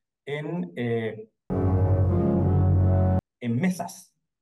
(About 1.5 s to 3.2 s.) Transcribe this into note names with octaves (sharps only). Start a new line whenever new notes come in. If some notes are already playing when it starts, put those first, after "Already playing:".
Already playing: G#1 F#2 C#3
F#1 F#2 C#3 F3 G#3
D3 F#3
F#3 A3